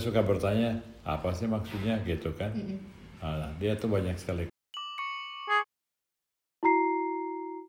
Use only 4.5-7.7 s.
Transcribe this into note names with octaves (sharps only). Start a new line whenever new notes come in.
D6 F#7
C#6 C#7
G#4
E4 F#4 A#5 C7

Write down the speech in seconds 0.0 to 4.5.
suka bertanya apa sih maksudnya gitu kan? Mm-hmm. Nah, dia tuh banyak sekali